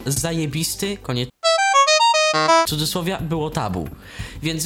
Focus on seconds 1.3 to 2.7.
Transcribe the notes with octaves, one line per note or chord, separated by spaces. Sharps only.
E5
G5
C#5
D#5
A#5
D#5
D#3
E4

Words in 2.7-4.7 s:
cudzysłowia, było tabu. Więc,